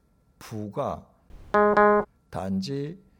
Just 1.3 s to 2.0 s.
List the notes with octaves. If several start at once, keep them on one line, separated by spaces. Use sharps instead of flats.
G#3
G#3